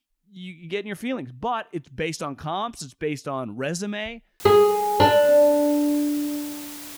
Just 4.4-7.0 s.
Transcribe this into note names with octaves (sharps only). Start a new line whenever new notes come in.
G#4
D4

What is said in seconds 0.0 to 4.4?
you, you get in your feelings. But it's based on comps, it's based on resume.